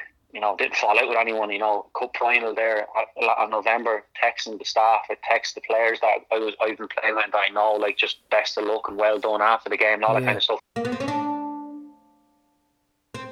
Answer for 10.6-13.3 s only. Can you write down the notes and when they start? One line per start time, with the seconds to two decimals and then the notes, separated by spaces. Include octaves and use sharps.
10.76 A#3
10.85 B3
10.92 C4
11.00 C#4
11.08 D4
13.14 C4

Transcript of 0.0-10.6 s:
you know, didn't fall out with anyone, you know, cup final there uh, in November, texting the staff, I text the players that I was I've been playing with and that I know, like just best of luck and well done after the game and all that kind of stuff.